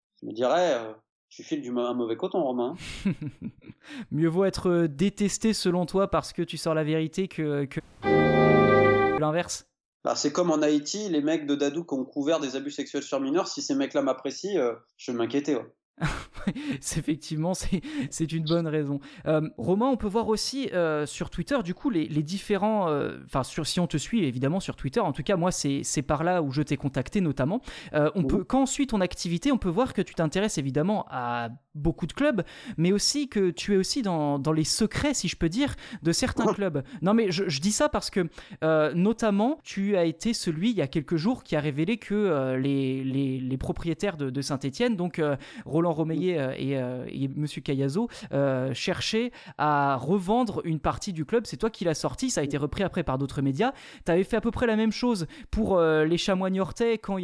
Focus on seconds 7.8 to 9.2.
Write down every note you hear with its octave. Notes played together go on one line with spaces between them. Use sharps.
G#1 D#2 G#2 G4